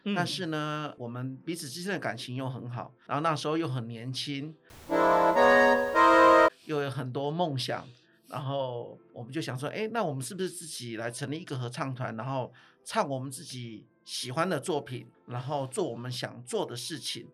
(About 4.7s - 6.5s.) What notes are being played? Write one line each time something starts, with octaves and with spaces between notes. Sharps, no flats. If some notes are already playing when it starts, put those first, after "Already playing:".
F3 G#3 A#3 D4 E4
G#3 B3 C#5 A#5
E4 A#4 C5 D#5